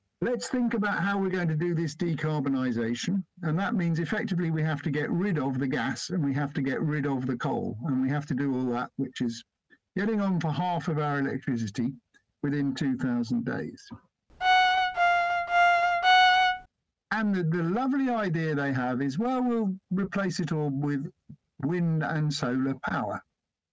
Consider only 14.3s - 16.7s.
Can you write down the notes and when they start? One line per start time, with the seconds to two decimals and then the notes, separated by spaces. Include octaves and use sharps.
14.43 F#5
14.96 F5
15.50 F5
16.04 F#5